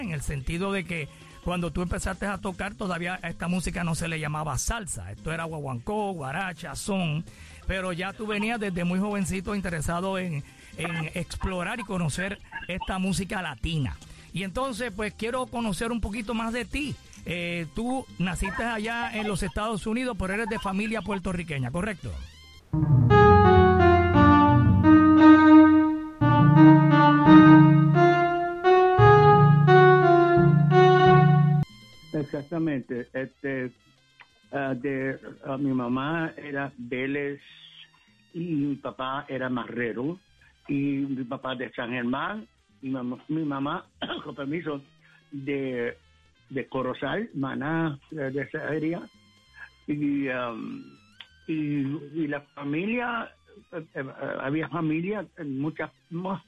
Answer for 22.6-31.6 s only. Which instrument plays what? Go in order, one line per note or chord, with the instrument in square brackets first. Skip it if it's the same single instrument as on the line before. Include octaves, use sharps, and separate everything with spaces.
[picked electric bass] D#3
D3
B2
A#2
[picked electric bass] F2 G#2 [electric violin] G#4
[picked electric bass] F#2
[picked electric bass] F2 G#2 [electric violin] F#4
[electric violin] F4
[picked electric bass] F#2 A#2 [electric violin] D4
[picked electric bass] G#2 B2
F#2 A#2
[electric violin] D#4
D#4
[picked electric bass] B2 D#3 [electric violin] D4
[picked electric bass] D3 F3
[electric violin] D#4
D4
[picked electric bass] D#3 F#3 [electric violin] D#4
[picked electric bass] D3 F3
[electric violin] F4
F#4
[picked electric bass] A#2 D3 [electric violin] G#4
[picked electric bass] A#2 D3
D3 F3
[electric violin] F#4
F4
[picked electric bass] D3 F3
[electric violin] F#4
[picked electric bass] D3 F3